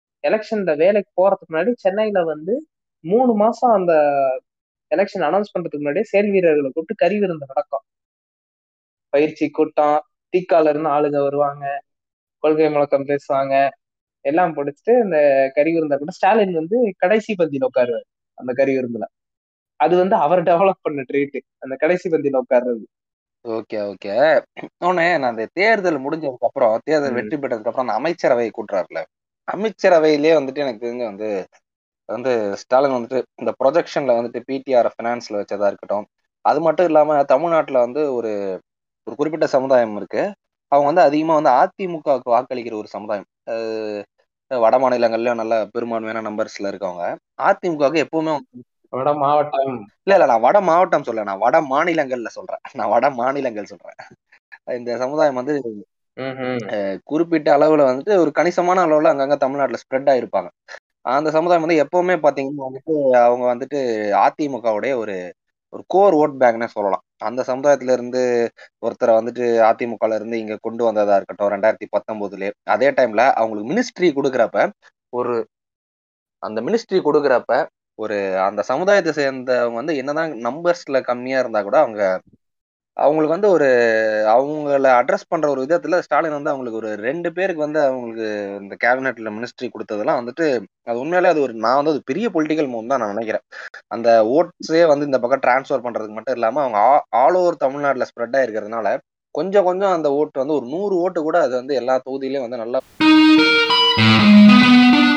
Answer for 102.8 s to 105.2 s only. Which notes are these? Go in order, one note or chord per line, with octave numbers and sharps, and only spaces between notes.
D#4
A#4
B5
A2
G#3
B3
B3
D4